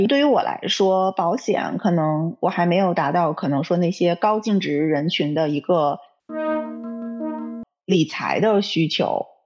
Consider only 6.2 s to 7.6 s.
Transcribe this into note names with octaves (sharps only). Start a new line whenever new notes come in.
A#3 D#4
A#3
A#3
A#3
A#3
A#3 D#4
A#3